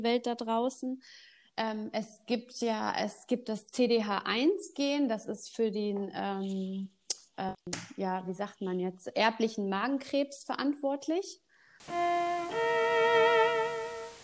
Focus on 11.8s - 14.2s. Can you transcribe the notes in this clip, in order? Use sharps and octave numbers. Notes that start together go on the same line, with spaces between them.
F4
A#4 E5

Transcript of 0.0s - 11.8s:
Welt da draußen. Ähm, es gibt ja, es gibt das CDH1-Gen, das ist für den, ähm, äh, ja, wie sagt man jetzt, erblichen Magenkrebs verantwortlich